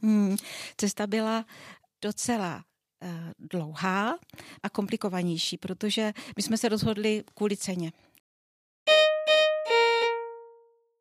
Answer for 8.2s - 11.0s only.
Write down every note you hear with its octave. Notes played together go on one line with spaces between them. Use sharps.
D#5
D#5
A#4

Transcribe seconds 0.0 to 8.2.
Mm, cesta byla docela eh, dlouhá a komplikovanější, protože my jsme se rozhodli kvůli ceně,